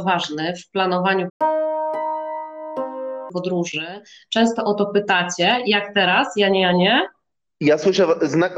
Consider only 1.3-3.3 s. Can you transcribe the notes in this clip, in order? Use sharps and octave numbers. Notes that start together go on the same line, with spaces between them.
D#4
B5
C4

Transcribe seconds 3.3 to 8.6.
podróży. Często o to pytacie. Jak teraz, Janie, Janie? Ja słyszę znak.